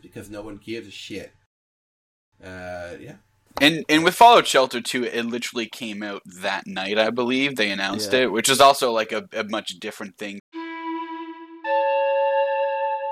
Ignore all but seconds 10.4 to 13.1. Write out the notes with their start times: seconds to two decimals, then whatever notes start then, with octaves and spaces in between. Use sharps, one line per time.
10.53 E4
11.64 C#5 A5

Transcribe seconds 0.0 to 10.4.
because no one gives a shit. Uh, yeah. And and with Fallout Shelter 2, it literally came out that night, I believe. They announced Yeah. it, which is also like a, a much different thing.